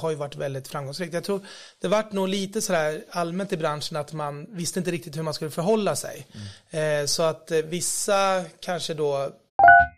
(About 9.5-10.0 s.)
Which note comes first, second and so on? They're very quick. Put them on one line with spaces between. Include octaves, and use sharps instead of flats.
G5 F5 F#6